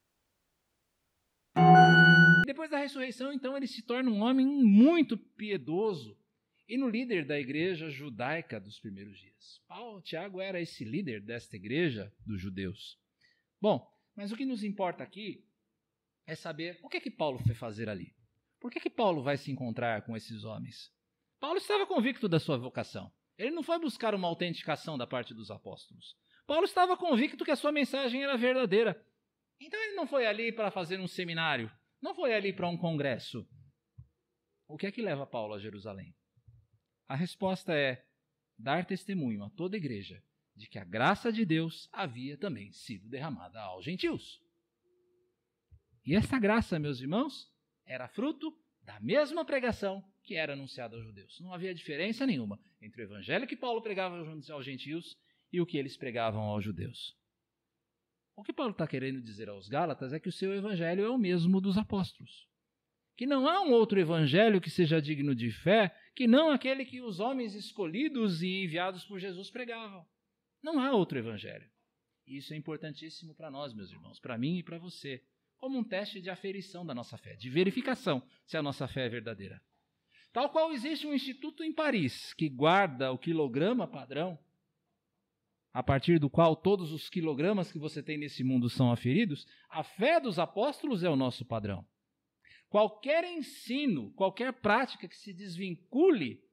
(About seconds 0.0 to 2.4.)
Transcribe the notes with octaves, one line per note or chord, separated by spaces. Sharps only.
E2 F3 F#5
F#6